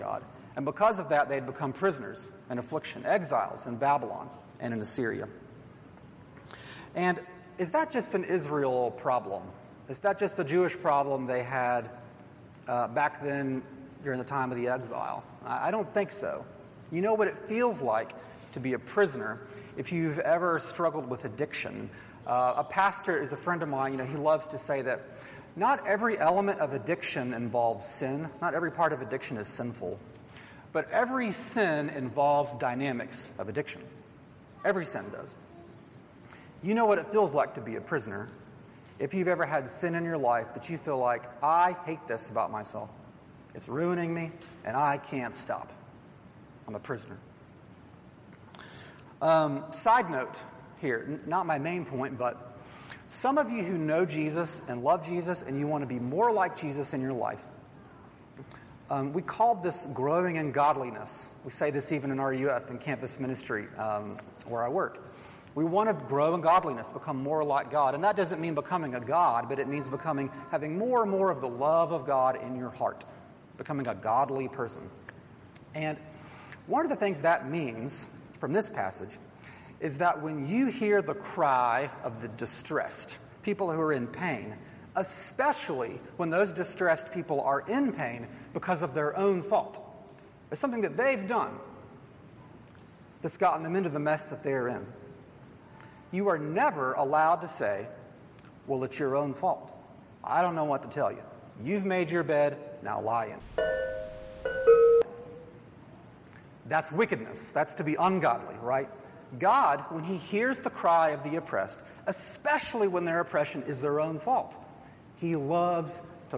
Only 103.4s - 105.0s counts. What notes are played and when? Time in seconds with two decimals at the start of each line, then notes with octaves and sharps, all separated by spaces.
103.58 C5 D#5
104.45 C5
104.67 A#4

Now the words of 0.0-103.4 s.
God and because of that, they had become prisoners and affliction, exiles in Babylon and in Assyria. And is that just an Israel problem? Is that just a Jewish problem they had uh, back then during the time of the exile? I don't think so. You know what it feels like to be a prisoner if you've ever struggled with addiction. Uh, a pastor is a friend of mine, you know, he loves to say that not every element of addiction involves sin. Not every part of addiction is sinful. But every sin involves dynamics of addiction. Every sin does. You know what it feels like to be a prisoner. If you've ever had sin in your life that you feel like, I hate this about myself. It's ruining me, and I can't stop. I'm a prisoner. Um, side note here, not my main point, but some of you who know Jesus and love Jesus and you want to be more like Jesus in your life, um, we called this growing in godliness. We say this even in RUF and campus ministry um, where I work. We want to grow in godliness, become more like God. And that doesn't mean becoming a God, but it means becoming, having more and more of the love of God in your heart, becoming a godly person. And one of the things that means from this passage is that when you hear the cry of the distressed, people who are in pain, especially when those distressed people are in pain because of their own fault. It's something that they've done that's gotten them into the mess that they're in. You are never allowed to say, Well, it's your own fault. I don't know what to tell you. You've made your bed, now lie in